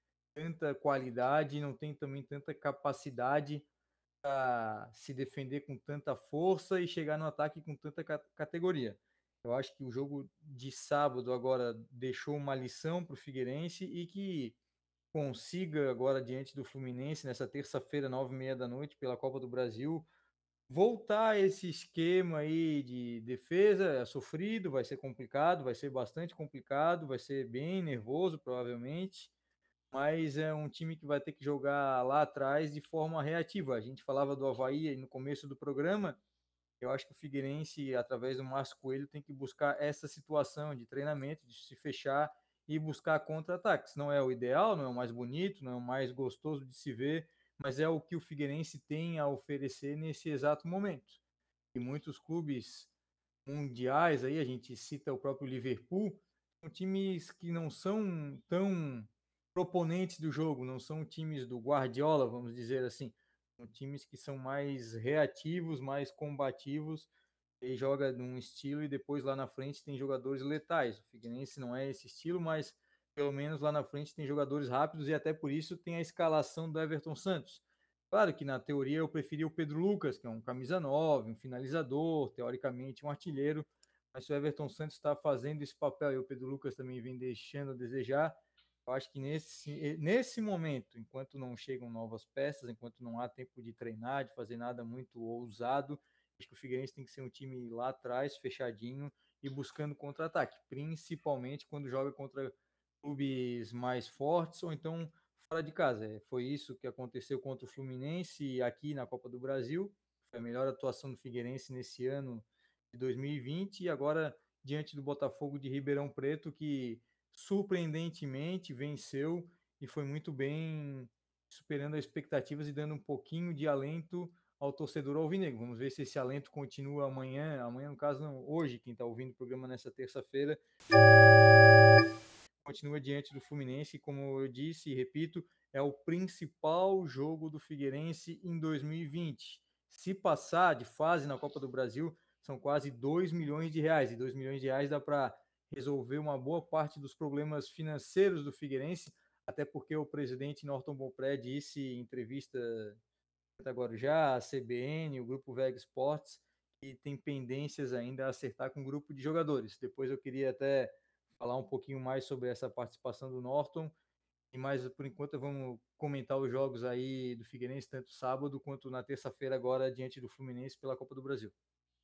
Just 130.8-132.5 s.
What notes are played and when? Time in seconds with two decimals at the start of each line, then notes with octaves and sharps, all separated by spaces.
130.92 A2 G4 C#5 D5 G5 G#6